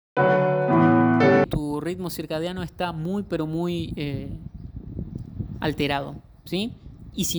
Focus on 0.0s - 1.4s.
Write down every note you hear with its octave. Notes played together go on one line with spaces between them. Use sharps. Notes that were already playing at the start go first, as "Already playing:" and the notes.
D3 F#3 A3 B4
A2 E3 B3
D3 G3 C#4 A4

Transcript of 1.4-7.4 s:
tu ritmo circadiano está muy, pero muy eh, alterado, ¿sí? Y si